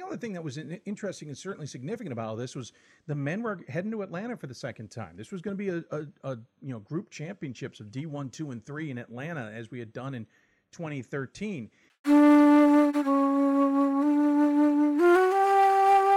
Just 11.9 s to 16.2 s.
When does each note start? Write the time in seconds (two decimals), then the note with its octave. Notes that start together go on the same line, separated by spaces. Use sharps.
12.06 D4
12.93 D4
13.04 C#4
14.02 D4
14.99 F4
15.15 F#4
15.32 G4